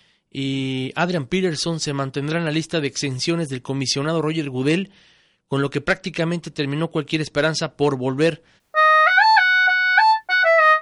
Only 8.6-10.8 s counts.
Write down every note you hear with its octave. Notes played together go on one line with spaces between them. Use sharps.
D#5
F#5
A5
F#5
F#5
A5
F#5
E5
D#5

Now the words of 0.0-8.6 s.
eh, Adrian Peterson se mantendrá en la lista de exenciones del comisionado Roger Goodell, con lo que prácticamente terminó cualquier esperanza por volver